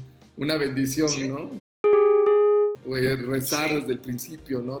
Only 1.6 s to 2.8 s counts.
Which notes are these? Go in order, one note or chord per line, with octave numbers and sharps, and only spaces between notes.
G#4
G4
G#4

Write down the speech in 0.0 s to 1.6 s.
una bendición, ¿no?